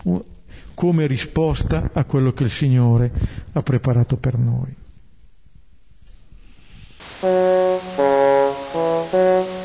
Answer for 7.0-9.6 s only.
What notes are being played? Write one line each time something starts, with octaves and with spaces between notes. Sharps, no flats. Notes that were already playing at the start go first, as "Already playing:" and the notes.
F#3
C#3
E3
F#3